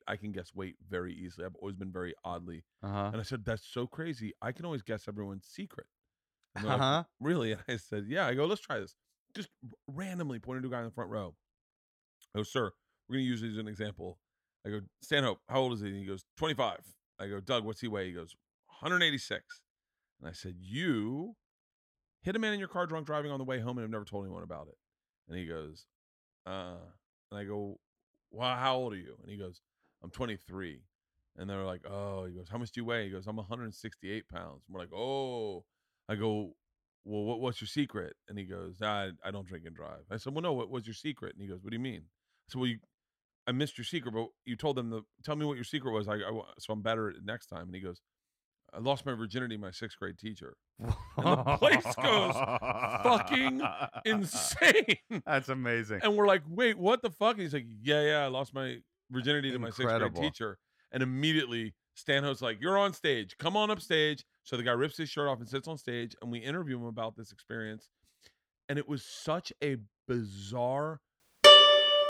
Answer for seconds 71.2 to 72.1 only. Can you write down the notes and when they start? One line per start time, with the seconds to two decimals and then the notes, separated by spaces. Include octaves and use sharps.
71.44 D5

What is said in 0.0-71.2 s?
I can guess weight very easily. I've always been very oddly. uh-huh And I said, That's so crazy. I can always guess everyone's secret. They're like, uh-huh really? And I said, yeah. I go, let's try this. Just randomly pointed to a guy in the front row. Oh, sir, we're going to use this as an example. I go, Stanhope, how old is he? And he goes, 25. I go, Doug, what's he weigh? He goes, 186. And I said, you hit a man in your car drunk driving on the way home and have never told anyone about it. And he goes, uh, and I go, well, how old are you? And he goes, I'm 23. And they're like, oh, he goes, how much do you weigh? He goes, I'm 168 pounds. And we're like, oh, I go, well, what, what's your secret? And he goes, I, I don't drink and drive. I said, well, no, what was your secret? And he goes, what do you mean? I said, well, you, I missed your secret, but you told them to tell me what your secret was. I, I so I'm better at it next time. And he goes, I lost my virginity to my sixth grade teacher. And the place goes fucking Insane. that's amazing And we're like, wait, what the fuck? And he's like, yeah, yeah, I lost my virginity to my sixth grade Incredible. teacher. And immediately Stanhope's like, you're on stage. Come on up stage. So the guy rips his shirt off and sits on stage, and we interview him about this experience. And it was such a bizarre.